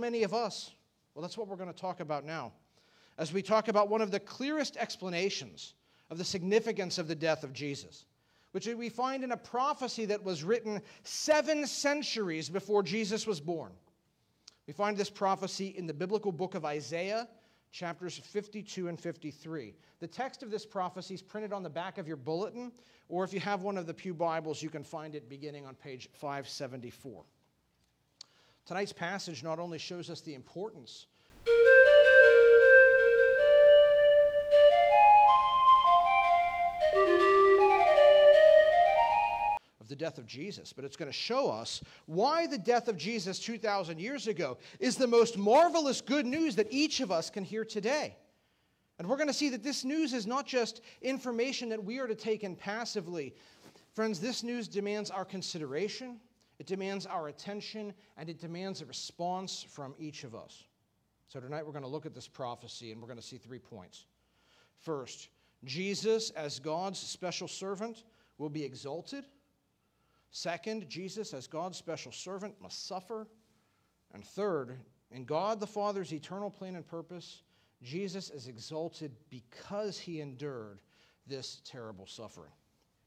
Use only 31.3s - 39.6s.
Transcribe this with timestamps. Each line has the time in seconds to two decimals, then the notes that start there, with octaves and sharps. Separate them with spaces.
31.46 A#4
31.64 C5
31.85 D5
32.03 C5
32.22 A#4
32.60 C5
32.98 A#4
33.17 C5
33.37 D5
34.51 D5
34.71 F5
34.90 G#5
35.27 C6
35.66 C6
35.86 F5
36.05 G5
36.23 F5
36.81 D#5
36.94 G4
37.06 F4
37.19 G4
37.59 G#5
37.69 G5
37.78 F5
37.86 D#5
37.95 D5
38.33 D#5
38.72 F5
38.85 G5
38.97 A#5
39.10 G#5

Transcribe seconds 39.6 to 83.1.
of the death of Jesus, but it's going to show us why the death of Jesus 2,000 years ago is the most marvelous good news that each of us can hear today. And we're going to see that this news is not just information that we are to take in passively. Friends, this news demands our consideration, it demands our attention, and it demands a response from each of us. So tonight we're going to look at this prophecy and we're going to see three points. First, Jesus, as God's special servant, will be exalted. Second, Jesus, as God's special servant, must suffer. And third, in God the Father's eternal plan and purpose, Jesus is exalted because he endured this terrible suffering.